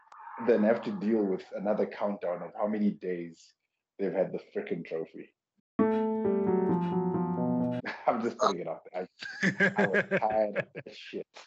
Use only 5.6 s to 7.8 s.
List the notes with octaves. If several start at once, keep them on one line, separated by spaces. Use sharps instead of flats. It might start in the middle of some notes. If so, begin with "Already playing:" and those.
A3
G3
F#3
F3
F#3
F3
B2
B2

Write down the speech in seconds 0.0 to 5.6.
then have to deal with another countdown of how many days they've had the freaking trophy.